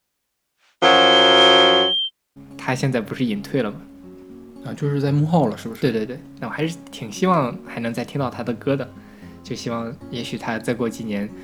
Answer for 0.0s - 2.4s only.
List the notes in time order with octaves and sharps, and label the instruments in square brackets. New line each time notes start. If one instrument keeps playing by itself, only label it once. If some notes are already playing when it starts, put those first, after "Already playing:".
[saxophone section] F#2 F3 F#3 [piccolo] G7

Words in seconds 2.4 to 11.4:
他现在不是隐退了吗？啊，就是在幕后了，是不是？对对对，那我还是挺希望还能再听到他的歌的，就希望也许他再过几年